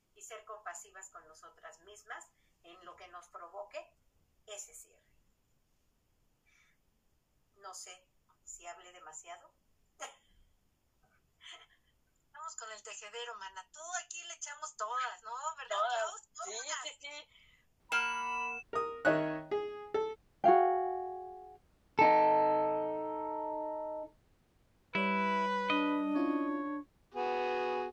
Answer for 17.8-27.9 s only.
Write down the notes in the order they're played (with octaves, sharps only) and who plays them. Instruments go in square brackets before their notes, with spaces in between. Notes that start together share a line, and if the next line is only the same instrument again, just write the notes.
[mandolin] A#3 F#5 F6 [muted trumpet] B5 [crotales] E7
[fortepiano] A#4 D#6
D#3 C#5 D#5 E5 F#6
G#4
A4
[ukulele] F#4 G#4 F5 G5
[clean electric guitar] D#4 A4
[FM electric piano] G3 C#5 [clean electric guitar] E4 [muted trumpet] B4
[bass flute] D4 [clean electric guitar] D#5
[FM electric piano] C#4 E4 F4 [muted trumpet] C#5
[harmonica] B3 F#4 G#4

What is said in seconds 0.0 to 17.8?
y ser compasivas con nosotras mismas en lo que nos provoque ese cierre. No sé si hablé demasiado. Vamos con el tejedero, mana. Todo aquí le echamos todas, ¿no? ¿Verdad? Sí, sí, sí.